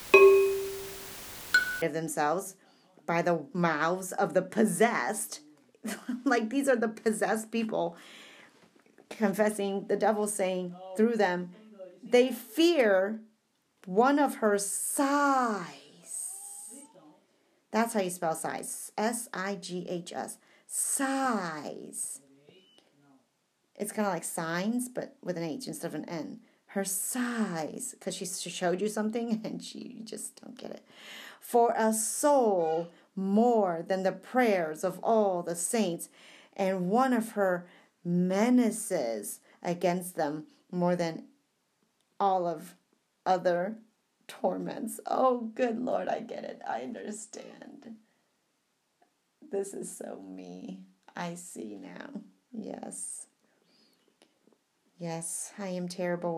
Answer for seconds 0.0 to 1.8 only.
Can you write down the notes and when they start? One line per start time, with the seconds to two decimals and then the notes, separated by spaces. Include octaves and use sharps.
0.14 G4
1.54 F#6